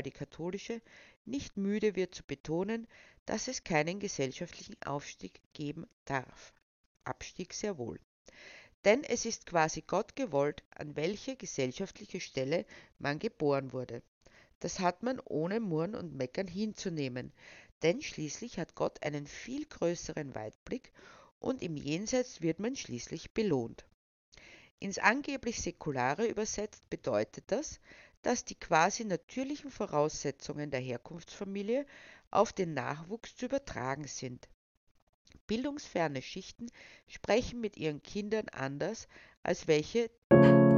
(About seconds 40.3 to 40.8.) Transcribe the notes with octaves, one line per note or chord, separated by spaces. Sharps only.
C#3 F3 A3 C#5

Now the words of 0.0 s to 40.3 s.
die katholische, nicht müde wird zu betonen, dass es keinen gesellschaftlichen Aufstieg geben darf. Abstieg sehr wohl. Denn es ist quasi Gott gewollt, an welche gesellschaftliche Stelle man geboren wurde. Das hat man ohne Murren und Meckern hinzunehmen, denn schließlich hat Gott einen viel größeren Weitblick und im Jenseits wird man schließlich belohnt. Ins angeblich Säkulare übersetzt bedeutet das, dass die quasi natürlichen Voraussetzungen der Herkunftsfamilie auf den Nachwuchs zu übertragen sind. Bildungsferne Schichten sprechen mit ihren Kindern anders als welche,